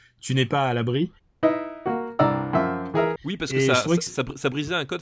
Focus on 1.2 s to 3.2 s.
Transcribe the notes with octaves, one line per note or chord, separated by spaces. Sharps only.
D#4 E4 B4 D#5
A#3 F#4
C2 G2 D5 A#5 E6
F#2 F3 E5
E3 G#4 A#4 E5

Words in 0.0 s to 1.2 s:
tu n'es pas à l'abri.